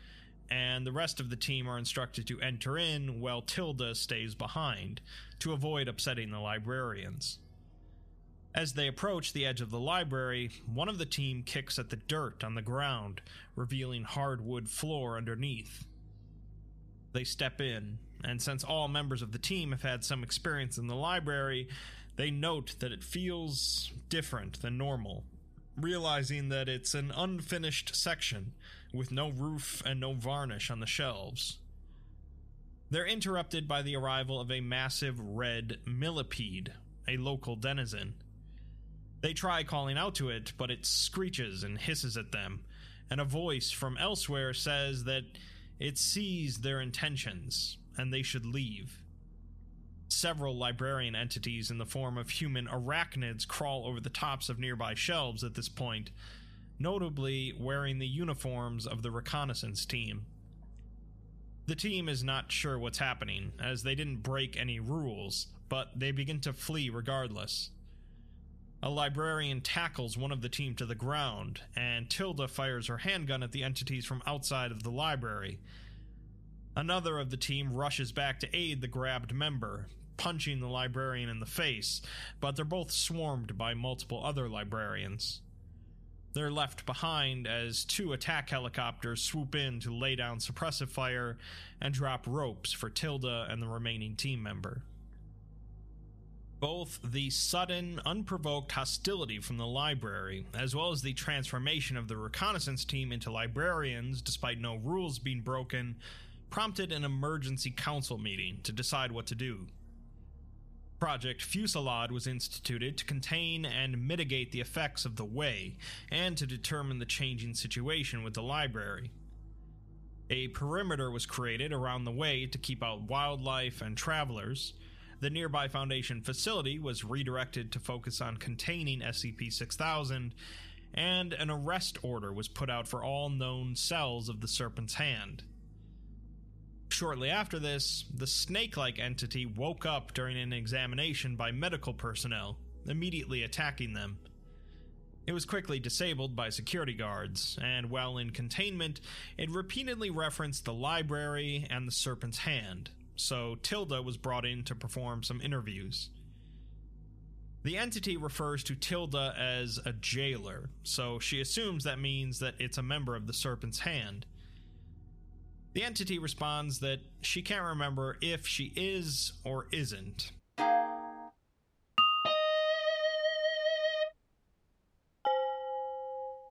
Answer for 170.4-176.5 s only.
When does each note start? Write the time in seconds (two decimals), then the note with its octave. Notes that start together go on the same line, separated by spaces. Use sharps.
170.58 A#3 D#4 G#4 F5 G5
171.98 D#6 F7
172.26 D#5
175.25 C5 G#5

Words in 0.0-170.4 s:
and the rest of the team are instructed to enter in while Tilda stays behind to avoid upsetting the librarians. As they approach the edge of the library, one of the team kicks at the dirt on the ground, revealing hardwood floor underneath. They step in, and since all members of the team have had some experience in the library, they note that it feels different than normal, realizing that it's an unfinished section with no roof and no varnish on the shelves. They're interrupted by the arrival of a massive red millipede, a local denizen. They try calling out to it, but it screeches and hisses at them, and a voice from elsewhere says that it sees their intentions and they should leave. Several librarian entities in the form of human arachnids crawl over the tops of nearby shelves at this point, notably wearing the uniforms of the reconnaissance team. The team is not sure what's happening, as they didn't break any rules, but they begin to flee regardless. A librarian tackles one of the team to the ground, and Tilda fires her handgun at the entities from outside of the library. Another of the team rushes back to aid the grabbed member, punching the librarian in the face, but they're both swarmed by multiple other librarians. They're left behind as two attack helicopters swoop in to lay down suppressive fire and drop ropes for Tilda and the remaining team member. Both the sudden, unprovoked hostility from the library, as well as the transformation of the reconnaissance team into librarians despite no rules being broken, prompted an emergency council meeting to decide what to do. Project Fusillade was instituted to contain and mitigate the effects of the Way, and to determine the changing situation with the library. A perimeter was created around the Way to keep out wildlife and travelers, the nearby Foundation facility was redirected to focus on containing SCP 6000, and an arrest order was put out for all known cells of the Serpent's Hand. Shortly after this, the snake like entity woke up during an examination by medical personnel, immediately attacking them. It was quickly disabled by security guards, and while in containment, it repeatedly referenced the library and the Serpent's Hand, so Tilda was brought in to perform some interviews. The entity refers to Tilda as a jailer, so she assumes that means that it's a member of the Serpent's Hand. The entity responds that she can't remember if she is or isn't.